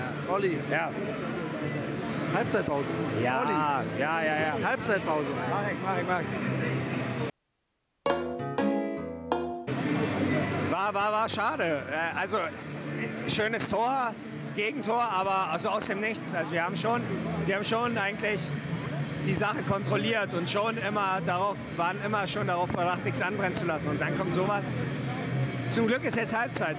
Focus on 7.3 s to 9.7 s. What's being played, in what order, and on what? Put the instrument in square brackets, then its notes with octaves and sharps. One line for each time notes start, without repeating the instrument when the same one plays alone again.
[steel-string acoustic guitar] E2 [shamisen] F4 C#5
[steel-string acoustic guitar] C#3
[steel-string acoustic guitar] G#3 E4 A#4 [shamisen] C#4
[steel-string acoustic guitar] E2
[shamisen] F4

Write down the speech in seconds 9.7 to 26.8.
War, war, war schade. Äh, Also, schönes Tor, Gegentor, aber also aus dem Nichts. Also wir haben schon, wir haben schon eigentlich die Sache kontrolliert und schon immer darauf, waren immer schon darauf bedacht, nichts anbrennen zu lassen. Und dann kommt sowas. Zum Glück ist jetzt Halbzeit.